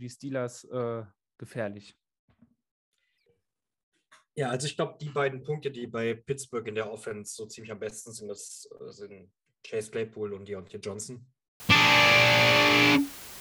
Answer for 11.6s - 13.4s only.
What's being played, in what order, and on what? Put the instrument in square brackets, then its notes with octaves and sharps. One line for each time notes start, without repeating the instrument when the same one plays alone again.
[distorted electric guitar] D4 G#4